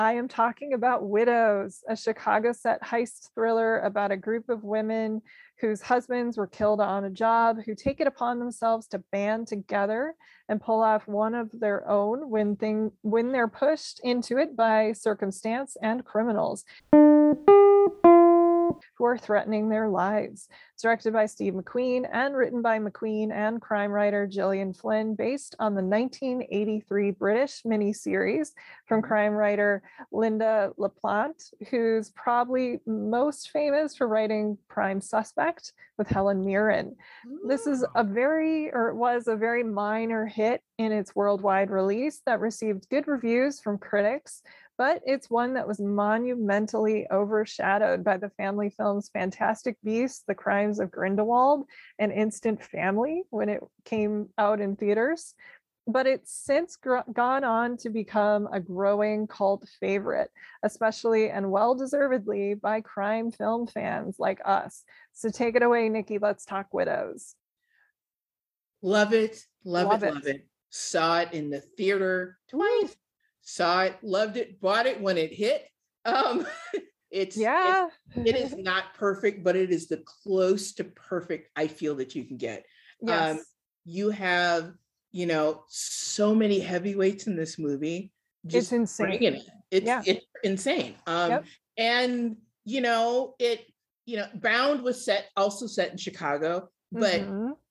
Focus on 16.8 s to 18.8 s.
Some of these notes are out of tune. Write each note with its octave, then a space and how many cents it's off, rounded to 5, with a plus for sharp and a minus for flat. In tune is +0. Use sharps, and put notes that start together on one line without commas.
D4 +30
G4 +45
F4 -35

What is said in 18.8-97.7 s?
who are threatening their lives. It's directed by Steve McQueen and written by McQueen and crime writer Gillian Flynn, based on the 1983 British miniseries from crime writer Lynda La Plante, who's probably most famous for writing Prime Suspect with Helen Mirren. This is a very, or it was a very minor hit in its worldwide release that received good reviews from critics, but it's one that was monumentally overshadowed by the family films Fantastic Beasts, The Crimes of Grindelwald, and Instant Family when it came out in theaters but it's since gr- gone on to become a growing cult favorite, especially and well deservedly by crime film fans like us. So take it away, Nikki. Let's talk widows. Love it, love, love it, it, love it. Saw it in the theater twice. Saw it, loved it, bought it when it hit. Um, it's yeah, it, it is not perfect, but it is the close to perfect I feel that you can get. Yes. Um, you have you know, so many heavyweights in this movie. Just it's insane. It. It's, yeah. it's insane. Um, yep. And, you know, it, you know, Bound was set, also set in Chicago, but mm-hmm.